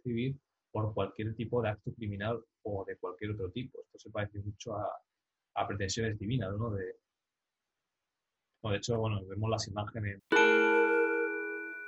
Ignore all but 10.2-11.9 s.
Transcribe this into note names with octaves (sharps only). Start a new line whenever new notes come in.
E4 G#4 A#4 A5 F#6 D7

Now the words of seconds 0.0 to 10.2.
civil por cualquier tipo de acto criminal o de cualquier otro tipo. Esto se parece mucho a, pretensiones divinas, ¿no? De hecho, bueno, vemos las imágenes